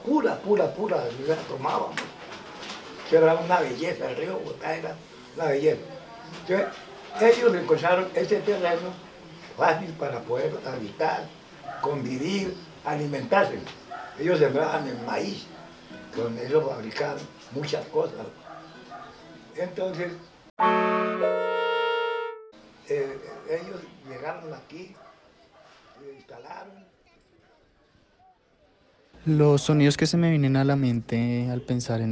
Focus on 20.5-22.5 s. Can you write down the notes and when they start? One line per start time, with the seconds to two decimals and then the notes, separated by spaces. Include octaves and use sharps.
20.60 F#3 A3 D#5 A5 C#6
21.21 A4 A#4 C5 D#5